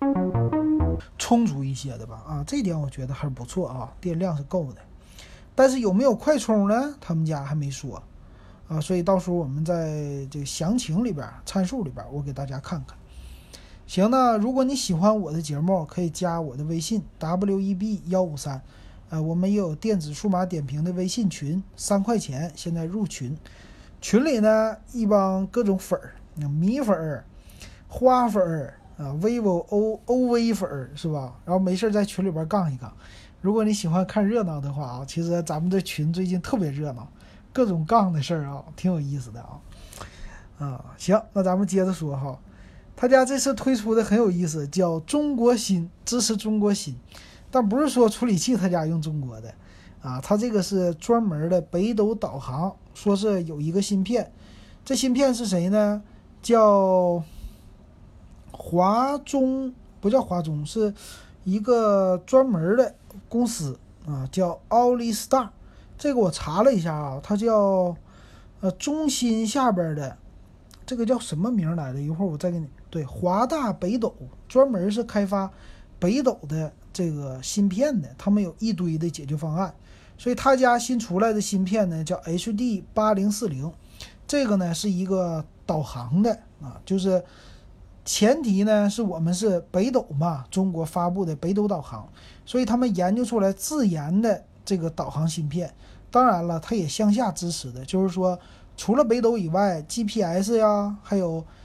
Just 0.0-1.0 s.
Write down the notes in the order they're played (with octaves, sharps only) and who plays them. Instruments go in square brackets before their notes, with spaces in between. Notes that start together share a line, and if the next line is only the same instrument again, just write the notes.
[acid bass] C#4
F#3
A#2
D#4
E2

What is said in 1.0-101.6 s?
充足一些的吧？啊，这点我觉得还是不错啊，电量是够的。但是有没有快充呢？他们家还没说啊，所以到时候我们在这个详情里边、参数里边，我给大家看看。行，那如果你喜欢我的节目，可以加我的微信 w e b 幺五三，呃，我们也有电子数码点评的微信群，三块钱现在入群，群里呢一帮各种粉儿，米粉儿。花粉儿啊，vivo O O V 粉儿是吧？然后没事在群里边杠一杠。如果你喜欢看热闹的话啊，其实咱们这群最近特别热闹，各种杠的事儿啊，挺有意思的啊。啊，行，那咱们接着说哈，他家这次推出的很有意思，叫中国芯，支持中国芯，但不是说处理器他家用中国的啊，他这个是专门的北斗导航，说是有一个芯片，这芯片是谁呢？叫。华中不叫华中，是一个专门的 公司啊，叫奥利 star。这个我查了一下啊，它叫呃中心下边的这个叫什么名来的？一会儿我再给你对华大北斗，专门是开发北斗的这个芯片的，他们有一堆的解决方案。所以他家新出来的芯片呢叫 HD 八零四零，这个呢是一个导航的啊，就是。前提呢是我们是北斗嘛，中国发布的北斗导航，所以他们研究出来自研的这个导航芯片。当然了，它也向下支持的，就是说 除了北斗以外，GPS 呀，还有